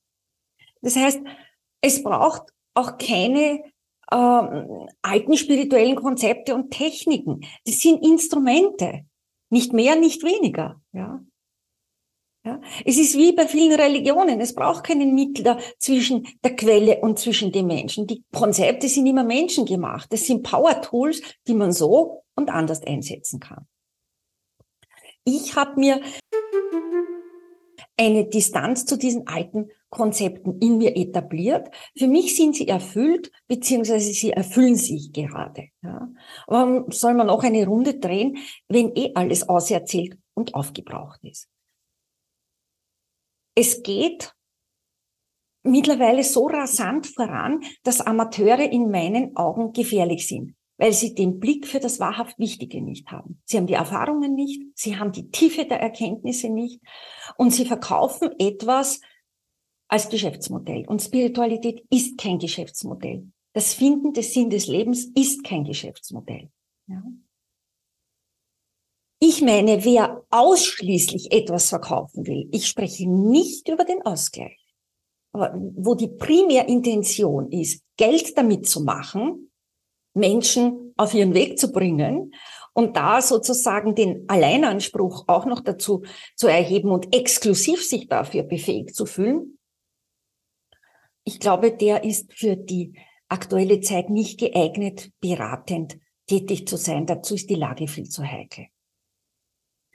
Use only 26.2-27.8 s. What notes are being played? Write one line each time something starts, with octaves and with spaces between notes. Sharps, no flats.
A4
G4
E4
F4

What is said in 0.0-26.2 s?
Das heißt, es braucht auch keine ähm, alten spirituellen Konzepte und Techniken. Das sind Instrumente. Nicht mehr, nicht weniger, ja. Ja? Es ist wie bei vielen Religionen. Es braucht keinen Mittler zwischen der Quelle und zwischen den Menschen. Die Konzepte sind immer menschengemacht. Das sind Power-Tools, die man so und anders einsetzen kann. Ich habe mir